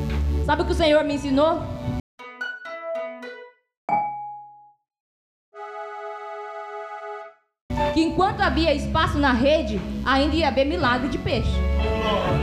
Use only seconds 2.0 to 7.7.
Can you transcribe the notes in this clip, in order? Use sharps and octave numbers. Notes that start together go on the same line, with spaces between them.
B3
F#6
E4
B3
B4
G#5
G#4 E5 F#5